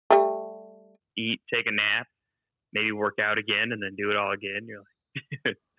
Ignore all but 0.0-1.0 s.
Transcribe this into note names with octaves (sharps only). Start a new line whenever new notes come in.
G3 A3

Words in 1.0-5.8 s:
eat, take a nap, maybe work out again, and then do it all again. You're like